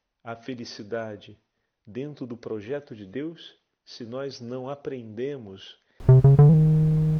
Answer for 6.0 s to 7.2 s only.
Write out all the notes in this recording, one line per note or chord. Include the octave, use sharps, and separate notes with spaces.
C3
C#3
D3
E3
D#3